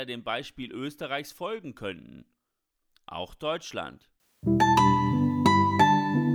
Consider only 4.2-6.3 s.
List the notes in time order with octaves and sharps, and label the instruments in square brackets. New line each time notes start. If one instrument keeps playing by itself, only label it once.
[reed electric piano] E2 B2 G3 E4
[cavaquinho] A5
[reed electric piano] E2 B2 G3 D4 [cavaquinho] B5
[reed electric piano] G2 D3 B3 D4
[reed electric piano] G2 G3 E4 [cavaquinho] B5
[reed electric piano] D3 G3 D4 [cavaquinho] A5
[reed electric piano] D3 B3 E4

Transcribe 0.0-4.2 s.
dem Beispiel Österreichs folgen könnten. Auch Deutschland.